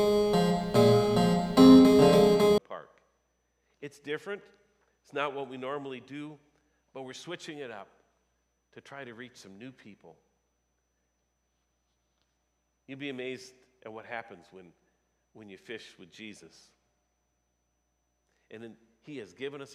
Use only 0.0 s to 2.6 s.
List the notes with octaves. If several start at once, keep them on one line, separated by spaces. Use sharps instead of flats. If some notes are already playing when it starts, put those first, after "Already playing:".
Already playing: G#3
F3
A#2 G#3
F3
F2 G#3 C4
G#3
D3 F3
G#3
G#3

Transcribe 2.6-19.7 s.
park. It's different, it's not what we normally do, but we're switching it up to try to reach some new people. You'd be amazed at what happens when, when you fish with Jesus. And then He has given us